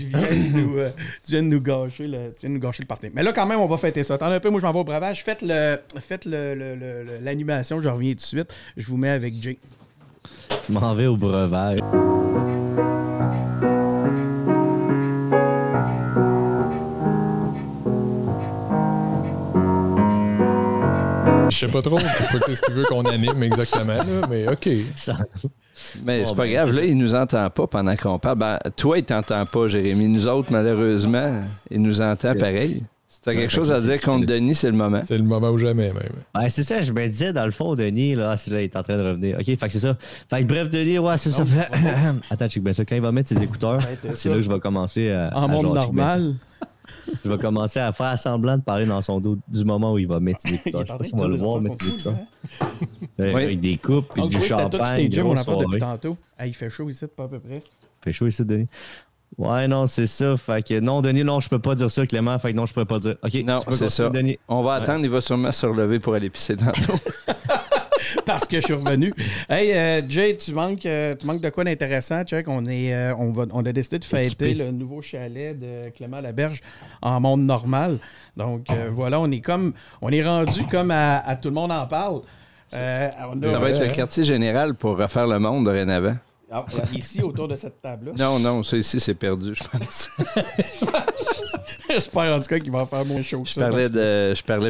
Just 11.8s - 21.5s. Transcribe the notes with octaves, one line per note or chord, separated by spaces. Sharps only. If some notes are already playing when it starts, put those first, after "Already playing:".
Already playing: G#1
F#2 F#3 D#4 F#4
B2
B3 D#4 B4
B1
B2 B3 F#4
C#3
F#3 D#4
C#3
B3 G#4 C#5
B1
B2 F#3 B3
D#2
D#3 G#3
C#2
B2 G#3
G#1
G#2 D#3
F#1
F#2 F#3
G#2
F#3 B3
F#1
F#2 C#3 B3 D#4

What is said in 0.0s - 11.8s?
Tu viens, de nous, euh, tu viens de nous gâcher le, tu viens de nous gâcher le party. Mais là, quand même, on va fêter ça. Attendez un peu, moi, je m'en vais au bravage. Faites l'animation, le, je reviens tout de suite. Je vous mets avec Jay. Je m'en vais au breuvage.